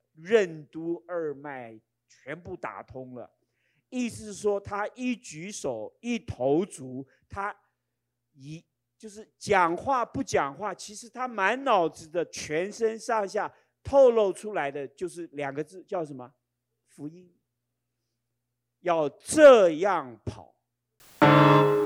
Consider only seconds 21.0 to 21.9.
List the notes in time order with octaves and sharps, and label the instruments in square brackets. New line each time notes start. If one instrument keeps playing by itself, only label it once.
[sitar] G#2 [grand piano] D3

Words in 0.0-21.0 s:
任督二脉全部打通了。意思是说，他一举手一投足，他一。就是讲话不讲话，其实他满脑子的全身上下透露出来的就是两个字，叫什么？福音。要这样跑，